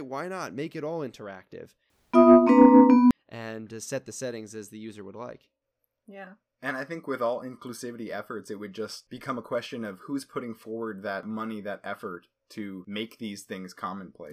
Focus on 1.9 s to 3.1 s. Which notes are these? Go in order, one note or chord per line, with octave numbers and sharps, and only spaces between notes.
B3 F4 E5 D#6
A#3 C4 D4 B4 A#5
B3